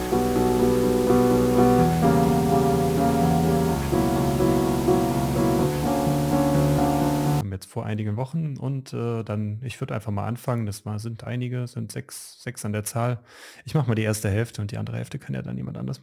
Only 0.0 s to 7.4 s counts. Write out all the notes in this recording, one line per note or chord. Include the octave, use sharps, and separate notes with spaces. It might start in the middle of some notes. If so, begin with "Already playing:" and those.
Already playing: B1
B2 G3 B3
B1
B2 G3 B3
B1
B2 G3 B3
B1
B2 G3 B3
E2
C#3 G3 A#3
E2
C#3 G3 A#3
E2
C#3 G3 A#3
E2
C#3 G3 A#3
C#2
B2 F#3 A#3 E4
C#2
B2 F#3 A#3 E4
C#2
B2 F#3 A#3 E4
C#2
B2 F#3 A#3 E4
D2
D3 A#3 C#4
D2
D3 A#3 C#4
D2
D3 A#3 C#4
D2
D3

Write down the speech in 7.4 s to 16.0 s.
haben jetzt vor einigen Wochen. Und äh, dann, ich würde einfach mal anfangen. Das war, sind einige, sind sechs, sechs an der Zahl. Ich mache mal die erste Hälfte und die andere Hälfte kann ja dann jemand anders